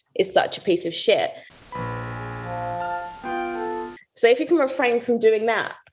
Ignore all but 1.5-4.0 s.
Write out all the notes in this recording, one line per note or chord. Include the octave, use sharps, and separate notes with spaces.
A#1 B4 B5
G#4
F3
A5 F6
B3 F4 G5
A4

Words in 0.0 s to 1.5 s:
is such a piece of shit.